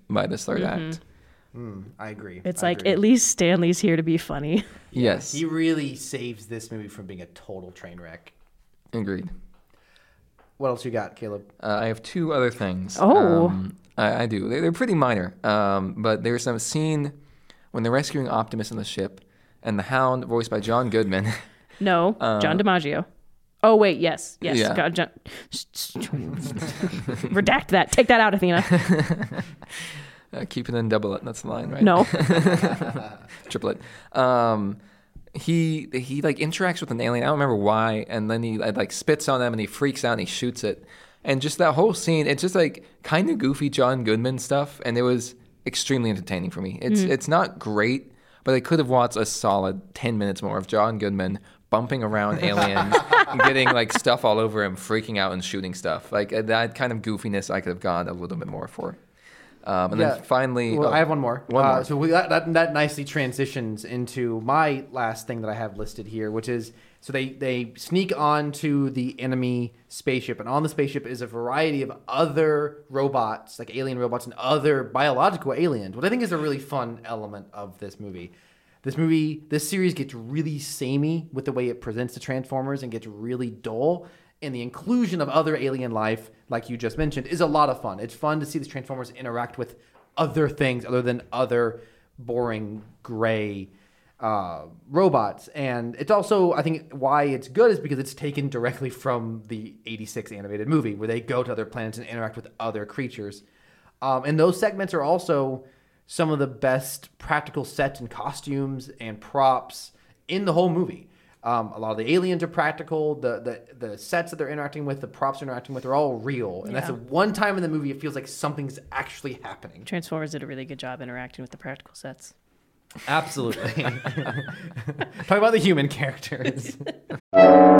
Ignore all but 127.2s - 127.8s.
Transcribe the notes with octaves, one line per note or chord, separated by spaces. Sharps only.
F#2 D3 F#3 E5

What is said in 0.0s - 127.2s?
by this 3rd act. I agree. It's I like agree. at least Stanley's here to be funny. Yes, he really saves this movie from being a total train wreck. agreed. What else you got, Caleb? Uh, I have two other things. Oh. Um, I, I do. They're, they're pretty minor, um, but there's some scene when they're rescuing Optimus in the ship, and the Hound, voiced by John Goodman. No, John DiMaggio. Oh wait, yes, yes. Yeah. God, John... Redact that. Take that out, Athena. uh, keep it in double it. That's the line, right? No. triplet. Um, he he like interacts with an alien. I don't remember why, and then he like spits on them and he freaks out and he shoots it. And just that whole scene, it's just like kind of goofy John Goodman stuff, and it was extremely entertaining for me. It's it's not great, but I could have watched a solid ten minutes more of John Goodman bumping around aliens, getting like stuff all over him, freaking out and shooting stuff. Like uh, that kind of goofiness, I could have gone a little bit more for. Um, and Yeah. then finally, Well, oh, I have one more. One Uh, more. So we, that, that that nicely transitions into my last thing that I have listed here, which is so they they sneak onto the enemy spaceship, and on the spaceship is a variety of other robots, like alien robots and other biological aliens. What I think is a really fun element of this movie. This movie, this series gets really samey with the way it presents the Transformers and gets really dull. And the inclusion of other alien life, like you just mentioned, is a lot of fun. It's fun to see the Transformers interact with other things other than other boring gray uh, robots. And it's also, I think, why it's good is because it's taken directly from the 86 animated movie, where they go to other planets and interact with other creatures. Um, and those segments are also some of the best practical sets and costumes and props in the whole movie. Um, a lot of the aliens are practical. The, the the sets that they're interacting with, the props they're interacting with, are all real. And that's the one time in the movie it feels like something's actually happening. Transformers did a really good job interacting with the practical sets. Absolutely. Talk about the human characters.